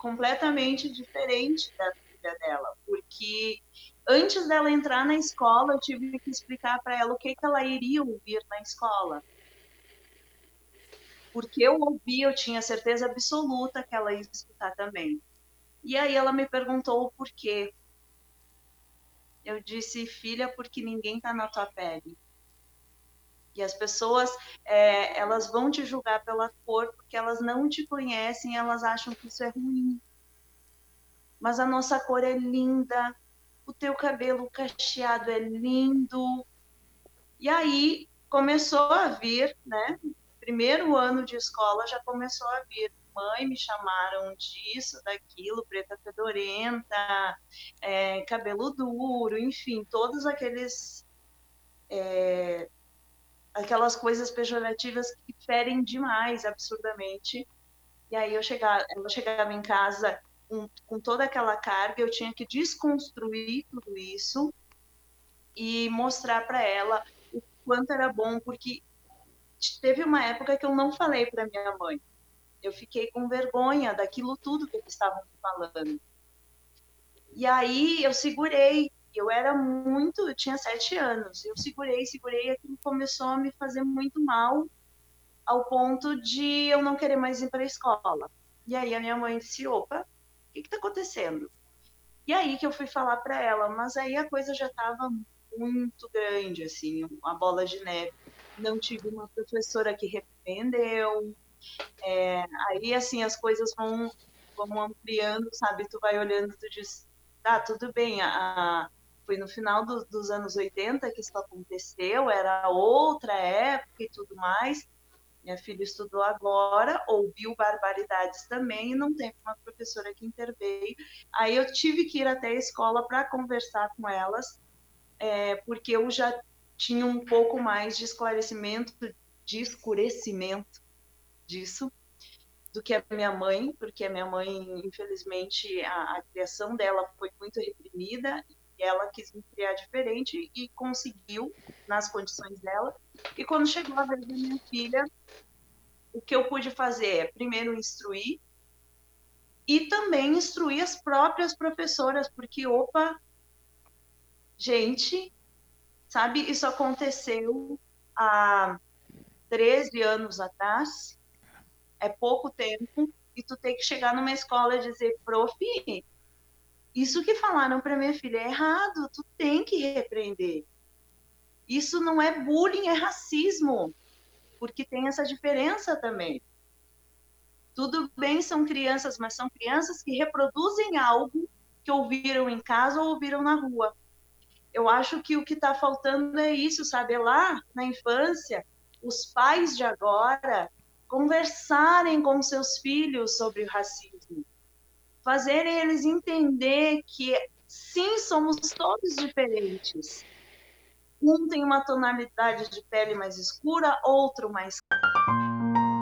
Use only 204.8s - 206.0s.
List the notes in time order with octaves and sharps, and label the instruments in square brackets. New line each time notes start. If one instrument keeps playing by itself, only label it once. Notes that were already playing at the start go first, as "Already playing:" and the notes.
[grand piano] G6
F6
D6
A#2 C6
A#3
A#5